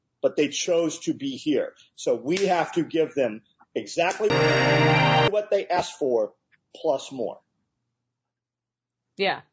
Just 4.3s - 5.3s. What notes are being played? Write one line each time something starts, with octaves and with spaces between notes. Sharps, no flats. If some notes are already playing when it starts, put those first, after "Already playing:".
Already playing: C3 D#3 A#3 D4 A#5
G5